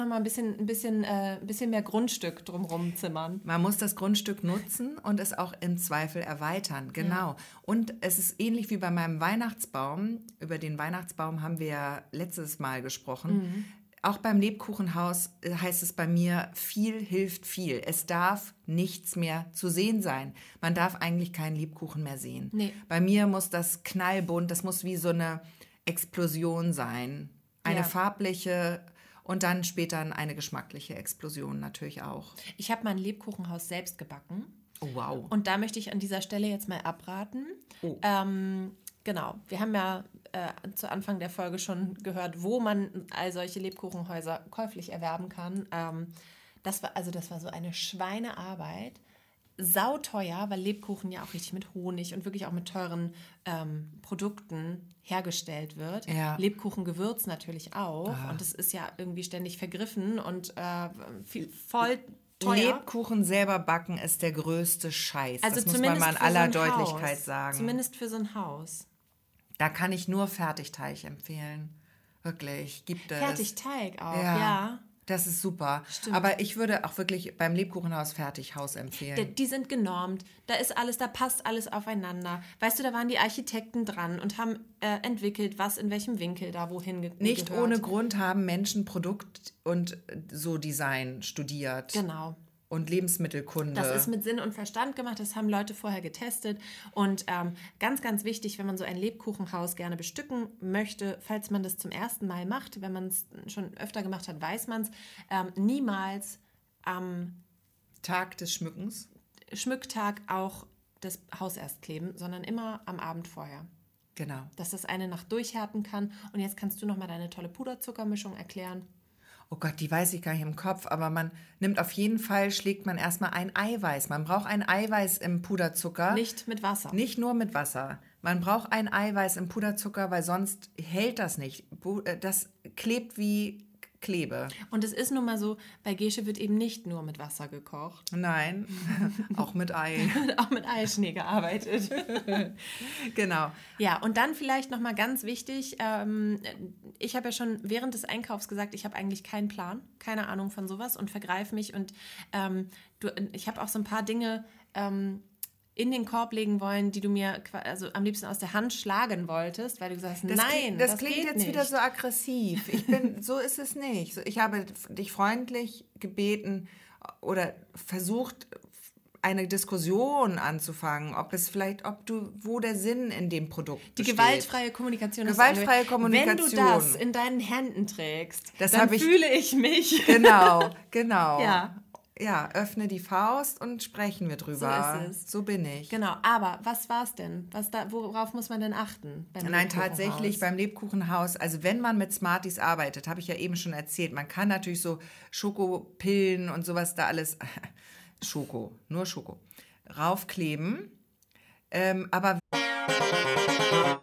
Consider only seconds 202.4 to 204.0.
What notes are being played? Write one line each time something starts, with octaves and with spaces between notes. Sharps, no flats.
A#3 C#4
G#3 C4
G3 A#3
F3 G#3
C3
G3 A#3
A#3 C#4
G#3 C4
E3 G3
C#3 F3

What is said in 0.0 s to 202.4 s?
nochmal ein bisschen, ein, bisschen, äh, ein bisschen mehr Grundstück drumherum zimmern. Man muss das Grundstück nutzen und es auch im Zweifel erweitern, genau. Ja. Und es ist ähnlich wie bei meinem Weihnachtsbaum. Über den Weihnachtsbaum haben wir ja letztes Mal gesprochen. Mhm. Auch beim Lebkuchenhaus äh, heißt es bei mir, viel hilft viel. Es darf nichts mehr zu sehen sein. Man darf eigentlich keinen Lebkuchen mehr sehen. Nee. Bei mir muss das knallbunt, das muss wie so eine Explosion sein. Eine ja. farbliche und dann später eine geschmackliche Explosion natürlich auch. Ich habe mein Lebkuchenhaus selbst gebacken. Oh, wow. Und da möchte ich an dieser Stelle jetzt mal abraten. Oh. Ähm, genau, wir haben ja äh, zu Anfang der Folge schon gehört, wo man all solche Lebkuchenhäuser käuflich erwerben kann. Ähm, das war also das war so eine Schweinearbeit sauteuer, weil Lebkuchen ja auch richtig mit Honig und wirklich auch mit teuren ähm, Produkten hergestellt wird. Ja. Lebkuchengewürz natürlich auch. Ah. Und es ist ja irgendwie ständig vergriffen und äh, viel, voll teuer. Lebkuchen selber backen ist der größte Scheiß. Also das muss man mal in aller so Deutlichkeit Haus. sagen. Zumindest für so ein Haus. Da kann ich nur Fertigteig empfehlen. Wirklich, gibt es. Fertigteig auch, ja. ja. Das ist super. Stimmt. Aber ich würde auch wirklich beim Lebkuchenhaus Fertighaus empfehlen. Die, die, sind genormt. Da ist alles, da passt alles aufeinander. Weißt du, da waren die Architekten dran und haben äh, entwickelt, was in welchem Winkel da wohin ge Nicht gehört. ohne Grund haben Menschen Produkt und so Design studiert. Genau und Lebensmittelkunde. Das ist mit Sinn und Verstand gemacht, das haben Leute vorher getestet. Und ähm, ganz, ganz wichtig, wenn man so ein Lebkuchenhaus gerne bestücken möchte, falls man das zum ersten Mal macht, wenn man es schon öfter gemacht hat, weiß man es, ähm, niemals am Tag des Schmückens, Schmücktag auch das Haus erst kleben, sondern immer am Abend vorher. Genau. Dass das eine Nacht durchhärten kann. Und jetzt kannst du noch mal deine tolle Puderzuckermischung erklären oh Gott, die weiß ich gar nicht im Kopf, aber man nimmt auf jeden Fall, schlägt man erstmal ein Eiweiß. Man braucht ein Eiweiß im Puderzucker. Nicht mit Wasser. Nicht nur mit Wasser. Man braucht ein Eiweiß im Puderzucker, weil sonst hält das nicht. Äh, das klebt wie klebe. Und es ist nun mal so, bei Gesche wird eben nicht nur mit Wasser gekocht. Nein, auch mit Ei. auch mit Eischnee gearbeitet. genau. Ja, und dann vielleicht nochmal ganz wichtig, ähm, ich habe ja schon während des Einkaufs gesagt, ich habe eigentlich keinen Plan, keine Ahnung von sowas und vergreife mich. Und ähm, du, ich habe auch so ein paar Dinge... Ähm, in den Korb legen wollen, die du mir also am liebsten aus der Hand schlagen wolltest, weil du gesagt hast, das nein, klingt, das, das klingt jetzt nicht. wieder so aggressiv. Ich bin, so ist es nicht. Ich habe dich freundlich gebeten oder versucht, eine Diskussion anzufangen, ob es vielleicht, ob du, wo der Sinn in dem Produkt Die gewaltfreie Kommunikation. Gewaltfreie Kommunikation. Wenn du das in deinen Händen trägst, das dann ich, fühle ich mich. Genau, genau. ja ja, öffne die Faust und sprechen wir drüber. So ist es. So bin ich. Genau, aber was war es denn? Was da, worauf muss man denn achten? Nein, tatsächlich beim Lebkuchenhaus, also wenn man mit Smarties arbeitet, habe ich ja eben schon erzählt, man kann natürlich so Schokopillen und sowas da alles, Schoko, nur Schoko, raufkleben. Ähm, aber